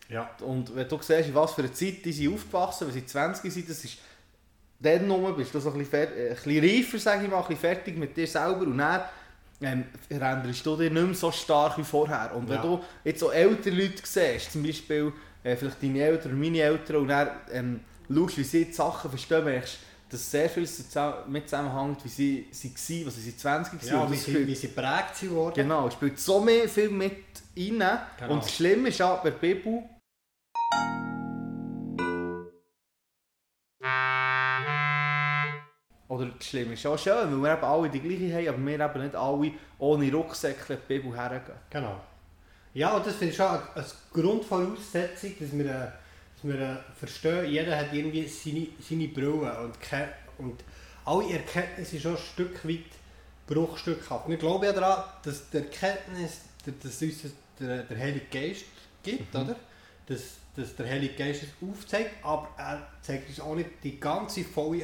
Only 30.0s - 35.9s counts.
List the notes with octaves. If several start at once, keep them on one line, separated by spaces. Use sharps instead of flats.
A#5
E1 F5 G#5 F6
F2 A4 B5 F#6
C3
D3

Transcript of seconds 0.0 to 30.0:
Ja. Und wenn du siehst, in was für eine Zeit die sind aufgewachsen, wenn sie 20 sind, das ist dann nur bist du so ein bisschen, ein bisschen reifer, sage ich mal, ein bisschen fertig mit dir selber und dann ähm, veränderst du dich nicht mehr so stark wie vorher. Und wenn Ja. du jetzt so ältere Leute siehst, zum Beispiel äh, vielleicht deine Eltern oder meine Eltern und dann ähm, schaust, wie sie die Sachen verstehen, merkst dass sehr viel mit zusammenhängt, wie sie, sie waren, was sie 20 waren. Ja, wie sie, spielt- wie sie geprägt sind worden. Genau, es spielt so mehr, viel mit rein. Genau. Und das Schlimme ist ja bei der Bibel,